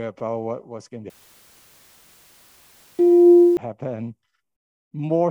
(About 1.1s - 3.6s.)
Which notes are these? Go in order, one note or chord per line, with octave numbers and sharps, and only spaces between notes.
F4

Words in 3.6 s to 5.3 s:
happen more